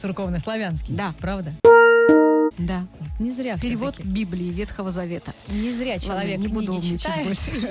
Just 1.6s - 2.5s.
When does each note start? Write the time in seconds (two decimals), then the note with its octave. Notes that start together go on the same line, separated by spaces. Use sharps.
1.65 A#4
2.09 D#4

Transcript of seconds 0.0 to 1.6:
Церковно-славянский. Да. Правда?